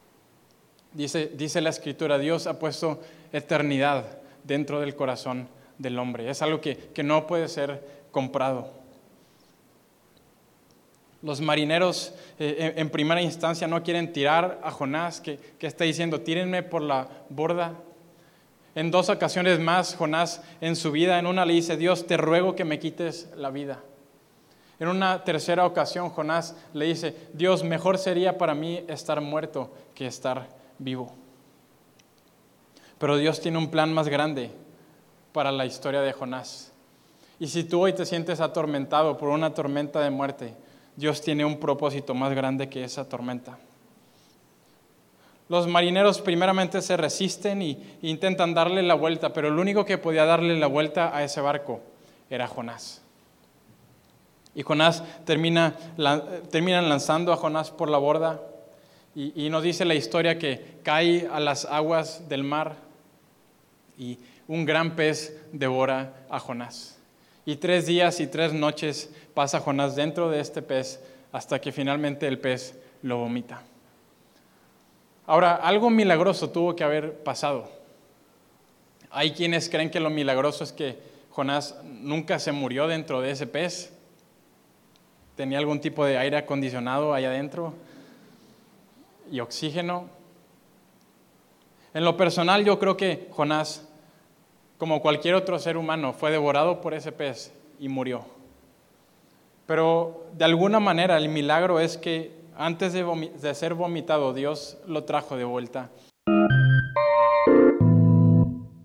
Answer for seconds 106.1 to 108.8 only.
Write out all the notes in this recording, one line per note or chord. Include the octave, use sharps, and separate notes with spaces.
G#3 E4 D#5 F5
C3 G6
D5 A#5 C6
C4 D4 F4 A4 A#4 C5
A2 E3 B3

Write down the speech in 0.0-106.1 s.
Dice, dice la escritura, Dios ha puesto eternidad dentro del corazón del hombre. Es algo que, que no puede ser comprado. Los marineros eh, en primera instancia no quieren tirar a Jonás, que, está diciendo, tírenme por la borda. En dos ocasiones más, Jonás en su vida, en una le dice, Dios, te ruego que me quites la vida. En una tercera ocasión, Jonás le dice, Dios, mejor sería para mí estar muerto que estar vivo. Pero Dios tiene un plan más grande para la historia de Jonás. Y si tú hoy te sientes atormentado por una tormenta de muerte, Dios tiene un propósito más grande que esa tormenta. Los marineros primeramente se resisten e intentan darle la vuelta, pero el único que podía darle la vuelta a ese barco era Jonás. Y Jonás termina, terminan lanzando a Jonás por la borda y, y nos dice la historia que cae a las aguas del mar y un gran pez devora a Jonás. Y tres días y tres noches pasa Jonás dentro de este pez hasta que finalmente el pez lo vomita. Ahora, algo milagroso tuvo que haber pasado. Hay quienes creen que lo milagroso es que Jonás nunca se murió dentro de ese pez. Tenía algún tipo de aire acondicionado ahí adentro y oxígeno. En lo personal yo creo que Jonás como cualquier otro ser humano, fue devorado por ese pez y murió. Pero de alguna manera el milagro es que antes de, ser vomitado, Dios lo trajo de vuelta